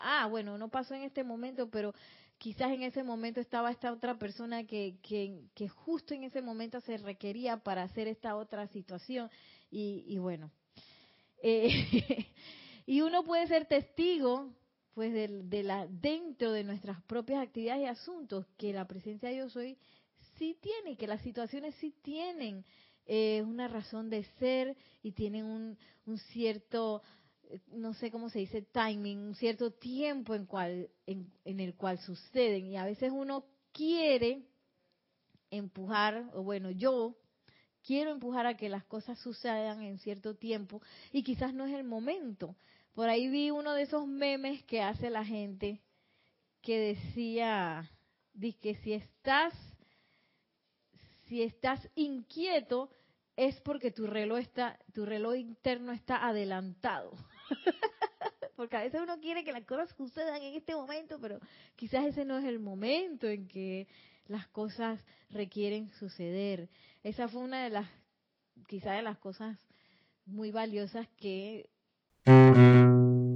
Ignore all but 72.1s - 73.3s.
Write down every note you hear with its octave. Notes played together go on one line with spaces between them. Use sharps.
C3
B2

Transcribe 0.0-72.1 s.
Ah, bueno, no pasó en este momento, pero quizás en ese momento estaba esta otra persona que, que, justo en ese momento se requería para hacer esta otra situación. Y, bueno, eh, y uno puede ser testigo pues de, la dentro de nuestras propias actividades y asuntos que la presencia de yo soy sí tiene, que las situaciones sí tienen eh, una razón de ser y tienen un, un cierto no sé cómo se dice, timing, un cierto tiempo en, cual, en, en el cual suceden. Y a veces uno quiere empujar, o bueno, yo quiero empujar a que las cosas sucedan en cierto tiempo y quizás no es el momento. Por ahí vi uno de esos memes que hace la gente que decía, que si estás, si estás inquieto es porque tu reloj está, tu reloj interno está adelantado. porque a veces uno quiere que las cosas sucedan en este momento, pero quizás ese no es el momento en que las cosas requieren suceder. Esa fue una de las, quizás de las cosas muy valiosas que